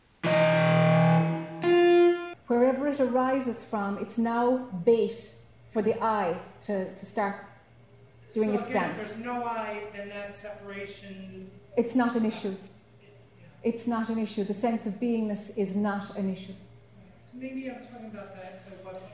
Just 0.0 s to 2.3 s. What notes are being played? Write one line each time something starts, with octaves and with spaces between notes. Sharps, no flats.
E3 D#5
F4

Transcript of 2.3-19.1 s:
Wherever it arises from, it's now bait for the I to, to start doing so its again, dance. if there's no I, then that separation. It's not an issue. It's, yeah. It's not an issue. The sense of beingness is not an issue. So maybe I'm talking about that, what,